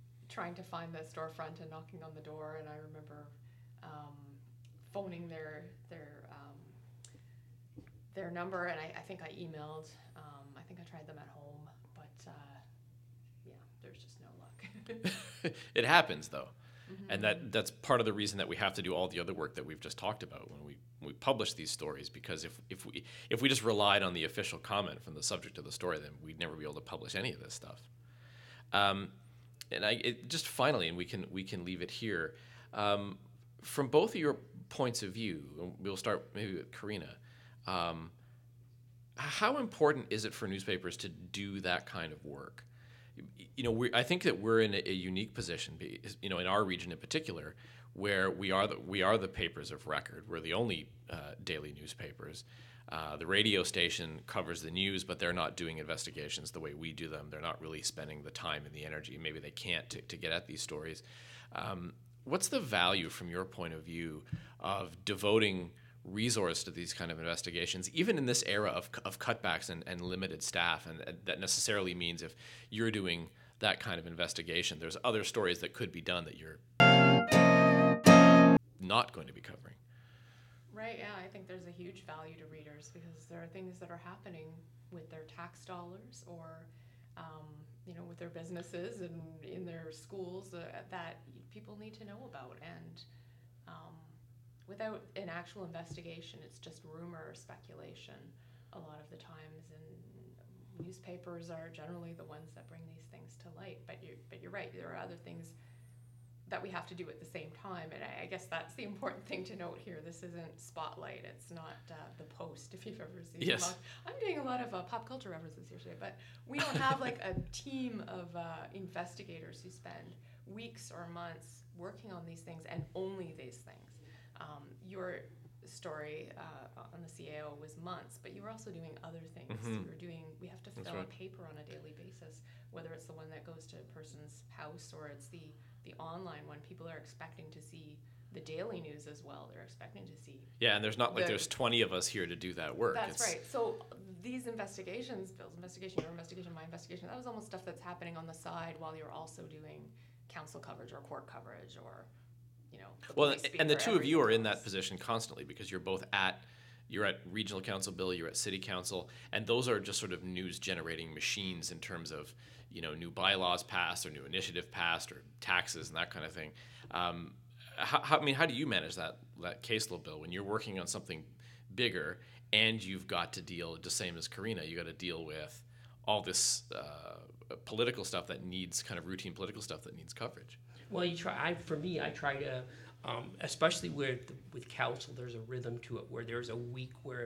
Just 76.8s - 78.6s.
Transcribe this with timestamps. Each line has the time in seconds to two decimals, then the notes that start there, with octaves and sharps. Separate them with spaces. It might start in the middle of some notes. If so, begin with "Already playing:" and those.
Already playing: C3 F3 A#3 C#4 F5
77.30 C3 F3 A#3 C#4 D#5
78.06 C3 F3 A#3 C#4 D#5